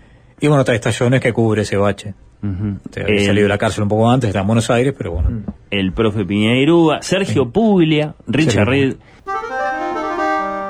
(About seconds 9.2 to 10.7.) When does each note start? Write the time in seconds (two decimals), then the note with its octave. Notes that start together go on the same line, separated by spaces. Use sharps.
9.27 G4
9.34 A4
9.42 A#4
9.49 C4 C5
9.59 D5
9.64 C5
9.72 D#4
9.80 F4
9.94 D#4 A4
10.02 G4
10.09 F4
10.17 D#4 G4
10.39 G3